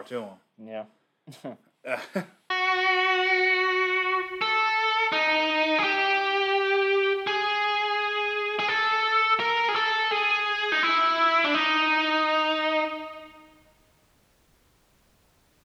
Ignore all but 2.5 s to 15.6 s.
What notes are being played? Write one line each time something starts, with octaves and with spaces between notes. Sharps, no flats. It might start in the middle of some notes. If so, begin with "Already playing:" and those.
Already playing: F#4
A4
D#4
G#4
G4
G#4
G#4
A4
A#4
G#4
A4
G#4
D#4
E4
D4
D#4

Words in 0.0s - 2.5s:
to them. yeah. Uh,